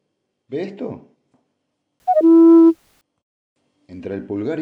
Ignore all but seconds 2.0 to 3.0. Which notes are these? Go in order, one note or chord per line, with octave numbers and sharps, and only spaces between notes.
F#5
D#5
E4